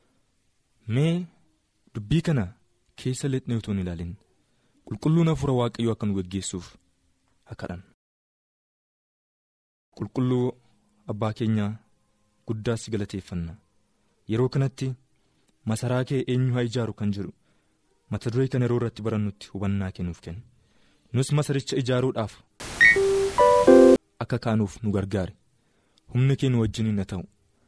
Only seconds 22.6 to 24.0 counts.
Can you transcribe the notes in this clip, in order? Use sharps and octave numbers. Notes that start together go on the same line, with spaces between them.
A#6 B6 C#7
G4
B4 D5 B5
C4 F4 G4 B4 C5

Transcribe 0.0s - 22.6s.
Mee dubbii kana keessa lixnee utuu hin ilaalin. Qulqulluun hafuura waaqayyoo akka nu geggeessuuf haa kadhannu. qulqulluu abbaa keenyaa guddaas galateeffanna. Yeroo kanatti masaraa kee eenyu haa ijaaru? kan jedhu. Mata duree kana yeroo irratti barannutti hubannaa kennuuf kennu nus masaricha ijaaruudhaaf